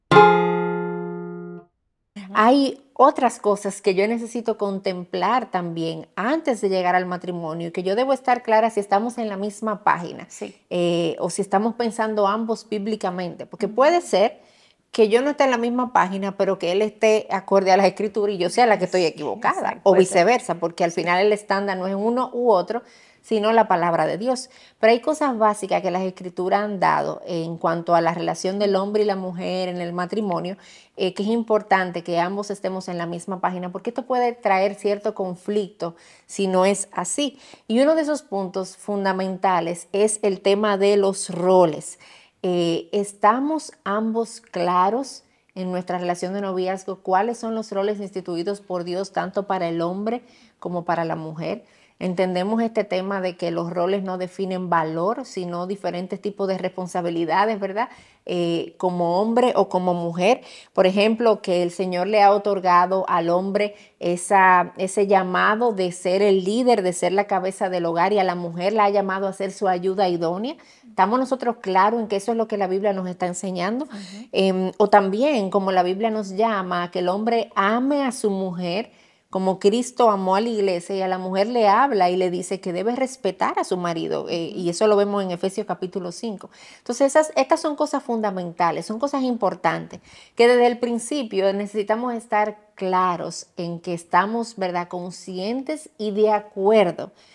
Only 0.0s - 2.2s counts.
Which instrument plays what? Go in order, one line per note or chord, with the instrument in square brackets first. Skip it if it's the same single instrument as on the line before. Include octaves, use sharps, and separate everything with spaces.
[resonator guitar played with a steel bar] F3 G#4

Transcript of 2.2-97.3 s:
hay otras cosas que yo necesito contemplar también antes de llegar al matrimonio y que yo debo estar clara si estamos en la misma página eh, o si estamos pensando ambos bíblicamente, porque puede ser que yo no esté en la misma página, pero que él esté acorde a las escrituras y yo sea la que estoy equivocada, o viceversa, porque al final el estándar no es uno u otro, sino la palabra de Dios. Pero hay cosas básicas que las escrituras han dado en cuanto a la relación del hombre y la mujer en el matrimonio, eh, que es importante que ambos estemos en la misma página, porque esto puede traer cierto conflicto si no es así. Y uno de esos puntos fundamentales es el tema de los roles. Eh, ¿Estamos ambos claros? en nuestra relación de noviazgo, cuáles son los roles instituidos por Dios tanto para el hombre como para la mujer. Entendemos este tema de que los roles no definen valor, sino diferentes tipos de responsabilidades, ¿verdad? Eh, como hombre o como mujer. Por ejemplo, que el Señor le ha otorgado al hombre esa, ese llamado de ser el líder, de ser la cabeza del hogar y a la mujer la ha llamado a ser su ayuda idónea. ¿Estamos nosotros claros en que eso es lo que la Biblia nos está enseñando? Em, o también, como la Biblia nos llama, que el hombre ame a su mujer como Cristo amó a la iglesia y a la mujer le habla y le dice que debe respetar a su marido. Eh, y eso lo vemos en Efesios capítulo 5. Entonces, esas, estas son cosas fundamentales, son cosas importantes, que desde el principio necesitamos estar claros en que estamos, ¿verdad?, conscientes y de acuerdo